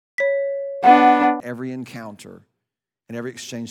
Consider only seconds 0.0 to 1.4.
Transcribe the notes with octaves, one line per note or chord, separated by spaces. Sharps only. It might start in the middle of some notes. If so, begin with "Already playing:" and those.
C#5 B6
B3 D4 F#5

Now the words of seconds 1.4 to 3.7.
every encounter and every exchange